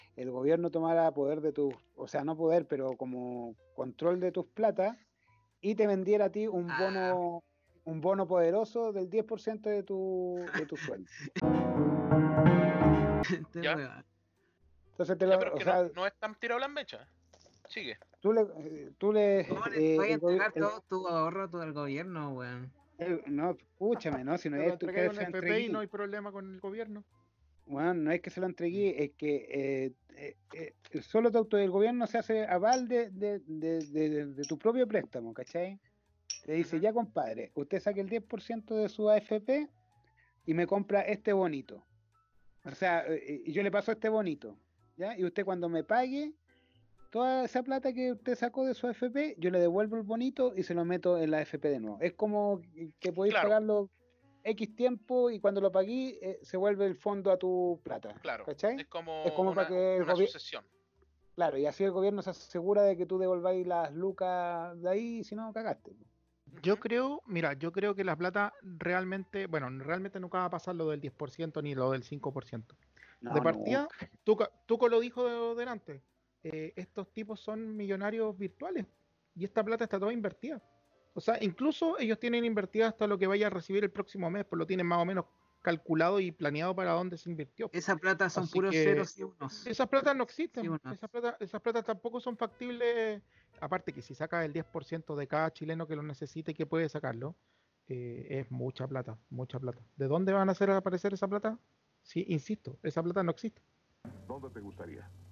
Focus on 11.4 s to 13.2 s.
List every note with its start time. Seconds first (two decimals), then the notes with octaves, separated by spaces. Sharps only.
11.41 F#2 D#3 F3 B3
11.76 D3
12.11 D#3
12.37 D#3
12.46 F3
12.81 D2 D3 D#3 G#3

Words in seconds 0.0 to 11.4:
el gobierno tomara poder de tus, o sea, no poder, pero como control de tus plata y te vendiera a ti un Ah. bono, un bono poderoso del 10% de tu, de tu sueldo.